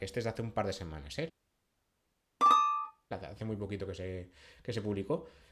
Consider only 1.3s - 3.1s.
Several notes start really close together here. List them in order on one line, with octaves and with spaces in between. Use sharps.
D6 A5 D#6